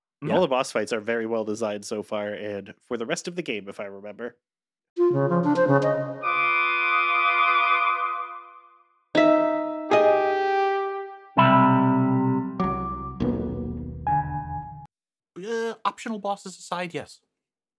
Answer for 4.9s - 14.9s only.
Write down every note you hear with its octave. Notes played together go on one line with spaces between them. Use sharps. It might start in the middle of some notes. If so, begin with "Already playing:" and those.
F4
C#3
F3
D4
C5
C#3
D#5
F4 B4 C6 D6 D#6
D#4 E5
G4 G#4 D#5
B1 C3 G3 G4 E5 B5
C2 F#3 D6
D#1 B1 A#3 B3
E2 D3 G#5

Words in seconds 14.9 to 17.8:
Uh, optional bosses aside, yes.